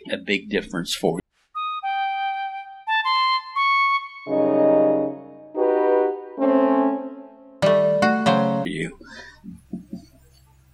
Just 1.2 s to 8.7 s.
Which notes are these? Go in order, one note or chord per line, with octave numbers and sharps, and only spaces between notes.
D#6
G5
A5
C6
C#6
F#2 C#3 G3 D#4 D#5
D#4 F#4 G4 B4
A3 C4 C#4
D#3 G3 A3
A3 F#4
C#3 F#3 C5